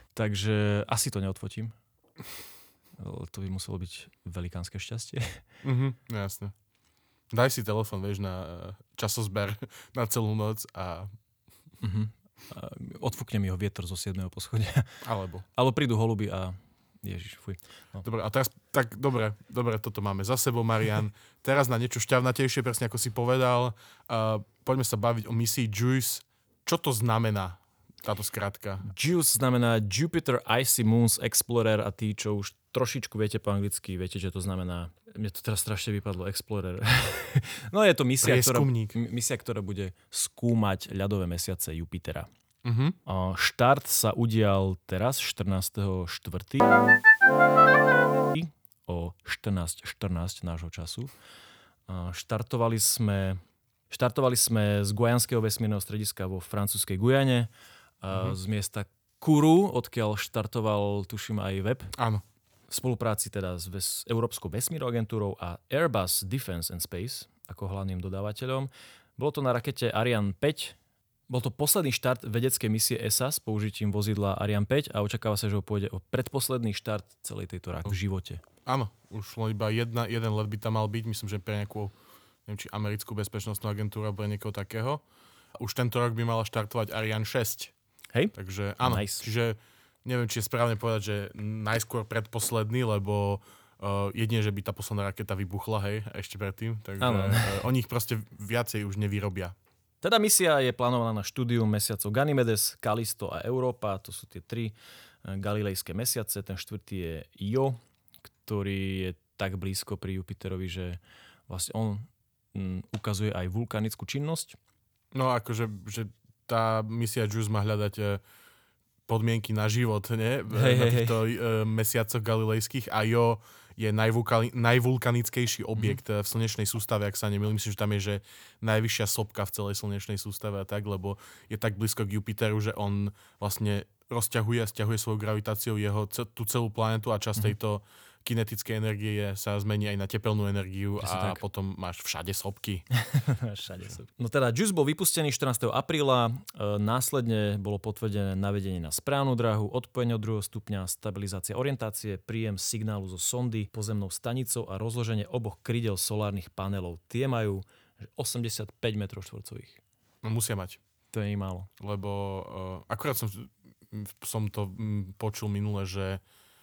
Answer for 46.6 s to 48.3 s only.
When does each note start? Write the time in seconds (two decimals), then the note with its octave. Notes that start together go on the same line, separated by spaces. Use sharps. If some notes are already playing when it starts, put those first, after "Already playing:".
Already playing: A2 G3 B3
46.70 F5
46.88 A5
47.05 A5
47.22 D3 A3 C4 F4 G5
47.40 F5
47.57 E5
47.67 C5
47.74 D5
47.87 C5
47.92 B4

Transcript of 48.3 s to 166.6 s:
o 14.14 14 nášho času. Štartovali sme, štartovali sme z Guajanského vesmírneho strediska vo francúzskej Gujane, uh-huh. z miesta Kuru, odkiaľ štartoval, tuším, aj web. Áno v spolupráci teda s Ves- Európskou vesmírnou agentúrou a Airbus Defence and Space ako hlavným dodávateľom. Bolo to na rakete Ariane 5. Bol to posledný štart vedeckej misie ESA s použitím vozidla Ariane 5 a očakáva sa, že ho pôjde o predposledný štart celej tejto rakety v živote. Áno, už iba jedna, jeden let by tam mal byť, myslím, že pre nejakú neviem, či americkú bezpečnostnú agentúru alebo niekoho takého. Už tento rok by mala štartovať Ariane 6. Hej. Takže áno, nice. čiže neviem, či je správne povedať, že najskôr predposledný, lebo uh, jedine, že by tá posledná raketa vybuchla, hej, ešte predtým. Takže uh, oni ich proste viacej už nevyrobia. Teda misia je plánovaná na štúdium mesiacov Ganymedes, Kalisto a Európa. To sú tie tri uh, galilejské mesiace. Ten štvrtý je Io, ktorý je tak blízko pri Jupiterovi, že vlastne on ukazuje aj vulkanickú činnosť. No akože že tá misia JUICE má hľadať uh, podmienky na život, ne? Hej, na hej, týchto uh, mesiacoch galilejských a jo je najvulkani- najvulkanickejší objekt mm-hmm. v slnečnej sústave, ak sa nemýlim. Myslím, že tam je že najvyššia sopka v celej slnečnej sústave a tak, lebo je tak blízko k Jupiteru, že on vlastne rozťahuje a stiahuje svojou gravitáciou jeho, tú celú planetu a časť mm-hmm. tejto kinetické energie sa zmení aj na tepelnú energiu a tak. potom máš všade sopky. všade sopky. No teda JUICE bol vypustený 14. apríla, e, následne bolo potvrdené navedenie na správnu dráhu, odpojenie od druhého stupňa, stabilizácia orientácie, príjem signálu zo sondy, pozemnou stanicou a rozloženie oboch krydel solárnych panelov. Tie majú 85 m štvorcových. No musia mať. To je málo. Lebo uh, akurát som, som to počul minule, že